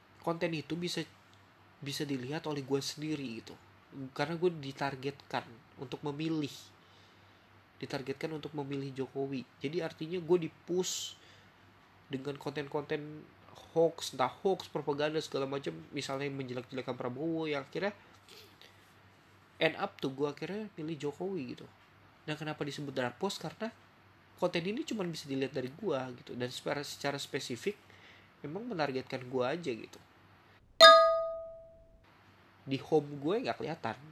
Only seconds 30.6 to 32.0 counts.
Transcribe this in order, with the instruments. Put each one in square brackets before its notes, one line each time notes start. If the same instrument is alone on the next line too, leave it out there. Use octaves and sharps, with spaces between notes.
[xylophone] E5 D#6 G#6